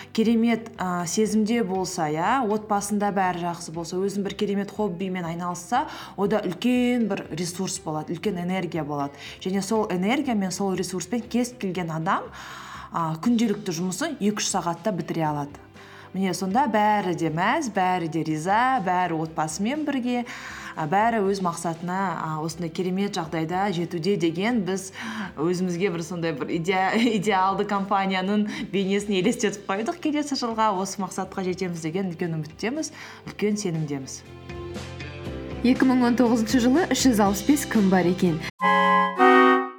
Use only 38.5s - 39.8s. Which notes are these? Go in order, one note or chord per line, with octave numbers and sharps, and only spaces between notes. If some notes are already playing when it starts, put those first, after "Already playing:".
C#3 F#3 G#5 B5 C6
B3 C4 D#4 F#4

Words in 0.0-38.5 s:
керемет а, сезімде болса иә отбасында бәрі жақсы болса өзінің бір керемет хоббимен айналысса ода үлкен бір ресурс болады үлкен энергия болады. Және сол энергиямен сол ресурспен кез келген адам а, күнделікті жұмысын екі үш сағатта бітіре алады. Міне сонда бәрі де мәз бәрі де риза бәрі отбасымен бірге бәрі өз мақсатына осындай керемет жағдайда жетуде деген біз өзімізге бір сондай бір идеалды компанияның бейнесін елестетіп қойдық. Келесі жылға осы мақсатқа жетеміз деген үлкен үміттеміз үлкен сенімдеміз. Екі мың он тоғызыншы жылы үш жүз алпыс бес күн бар екен?